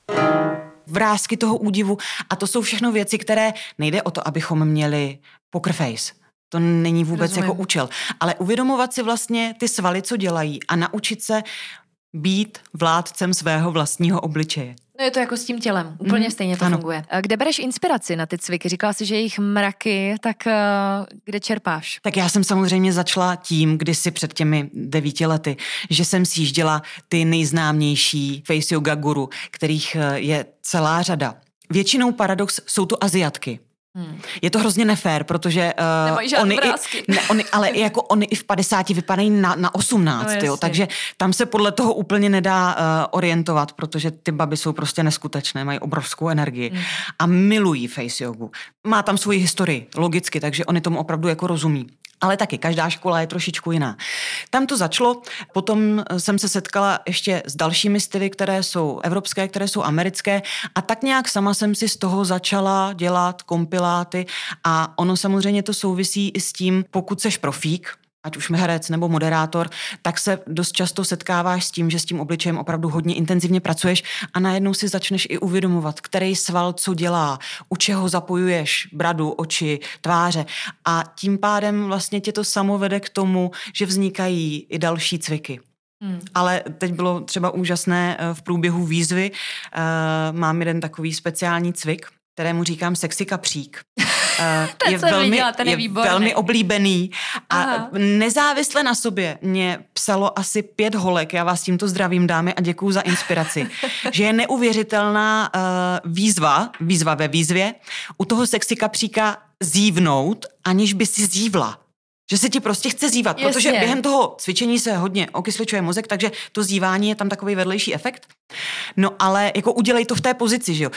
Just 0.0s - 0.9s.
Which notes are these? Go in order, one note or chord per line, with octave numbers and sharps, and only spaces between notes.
D#3 E3 F#3 G#3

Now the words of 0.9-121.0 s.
vrázky toho údivu a to jsou všechno věci, které nejde o to, abychom měli poker face to není vůbec Rozumím. jako účel. Ale uvědomovat si vlastně ty svaly, co dělají a naučit se být vládcem svého vlastního obličeje. No je to jako s tím tělem, úplně mm, stejně to ano. funguje. Kde bereš inspiraci na ty cviky? Říkala jsi, že jich mraky, tak uh, kde čerpáš? Tak já jsem samozřejmě začala tím, kdysi před těmi devíti lety, že jsem sjížděla ty nejznámější face yoga guru, kterých eh, je celá řada. Většinou paradox jsou to Aziatky. Hmm. Je to hrozně nefér, protože uh, oni, i, ne, oni, ale i jako oni i v 50 vypadají na, na 18, no, jo, takže tam se podle toho úplně nedá uh, orientovat, protože ty baby jsou prostě neskutečné, mají obrovskou energii hmm. a milují face jogu. Má tam svoji historii, logicky, takže oni tomu opravdu jako rozumí. Ale taky každá škola je trošičku jiná. Tam to začalo, potom jsem se setkala ještě s dalšími styly, které jsou evropské, které jsou americké a tak nějak sama jsem si z toho začala dělat kompiláty a ono samozřejmě to souvisí i s tím, pokud seš profík, ať už herec nebo moderátor, tak se dost často setkáváš s tím, že s tím obličejem opravdu hodně intenzivně pracuješ a najednou si začneš i uvědomovat, který sval co dělá, u čeho zapojuješ bradu, oči, tváře a tím pádem vlastně tě to samo vede k tomu, že vznikají i další cviky. Hmm. Ale teď bylo třeba úžasné eh, v průběhu výzvy. Uh, mám jeden takový speciální cvik, kterému říkám sexy kapřík. Uh, je, velmi, viděla, ten je, je velmi oblíbený a Aha. nezávisle na sobě mě psalo asi pět holek, já vás tímto zdravím dámy a děkuju za inspiraci, že je neuvěřitelná uh, výzva, výzva ve výzvě, u toho sexy kapříka zívnout, aniž by si zívla. Že se ti prostě chce zívat, Jasně. protože během toho cvičení se hodně okysličuje mozek, takže to zívání je tam takový vedlejší efekt. No ale jako udělej to v té pozici, že jo.